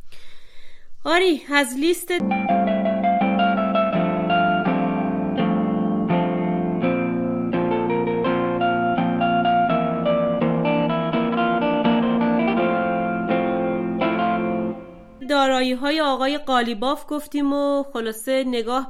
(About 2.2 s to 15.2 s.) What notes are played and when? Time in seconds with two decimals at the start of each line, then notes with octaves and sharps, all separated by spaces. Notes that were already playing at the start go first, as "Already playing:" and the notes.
Already playing: A2 G3 C4
2.31 G5
2.49 A2 G3 C4 F5
2.67 E5
2.85 E5
3.04 F5
3.21 A2 G3 C4 G5
3.39 F5
3.57 E5
3.75 E5
3.93 G2 F3 A3 C4 E5
4.30 F5
4.65 G2 F3 A3 C4 G4
5.38 G2 F3 A3 C4
6.09 G2 F3 A3 C4
6.82 A#2 F3 C4
7.53 A#2 F3 C4
7.71 A4
7.90 A#4
8.07 A#4
8.24 A#2 F3 C4 C5
8.61 F5
8.97 A#2 F3 C4 G5
9.21 F5
9.45 F5
9.69 F2 E3 A#3 E5
10.06 D5
10.41 F2 E3 A#3 C5
10.65 D4
10.90 E4
11.12 F2 E3 A#3 E4
11.32 E4
11.37 F4
11.61 D4
11.84 F2 E3 A#3 D4
12.03 C5
12.21 D4
12.39 E4
12.47 G4
12.57 A2 F3 C4 F4
13.29 A2 F3 C4
14.01 A2 F3 C4 E4
14.19 F4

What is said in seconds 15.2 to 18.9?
دارایی های آقای قالیباف گفتیم و خلاصه نگاه